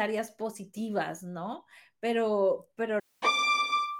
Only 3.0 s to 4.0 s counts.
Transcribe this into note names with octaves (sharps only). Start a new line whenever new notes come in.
D6